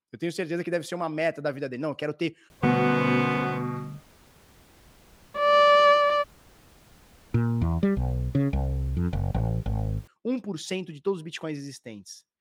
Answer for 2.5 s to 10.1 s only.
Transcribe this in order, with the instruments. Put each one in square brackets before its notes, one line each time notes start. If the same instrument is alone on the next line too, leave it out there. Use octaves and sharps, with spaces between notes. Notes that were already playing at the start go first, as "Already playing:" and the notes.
[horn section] F#2 B3 C5 [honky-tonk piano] B2 [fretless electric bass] D3 G3 A3
[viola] D5
[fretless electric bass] A#2
E2
G3
B1
C#3
C2
F2
F#1
A1
G#1